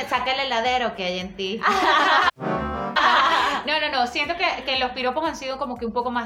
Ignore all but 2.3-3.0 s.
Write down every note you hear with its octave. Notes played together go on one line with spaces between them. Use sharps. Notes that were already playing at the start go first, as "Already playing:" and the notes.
C3 D#3 F#3 A3
D2 C4
D3 G3 A#3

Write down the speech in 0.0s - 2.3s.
El- saca el heladero que hay en ti.